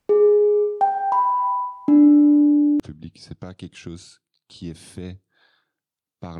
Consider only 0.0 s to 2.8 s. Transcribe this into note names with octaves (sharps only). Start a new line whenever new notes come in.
G#4
G5
B5
D4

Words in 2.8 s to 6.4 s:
public. C'est pas quelque chose qui est fait par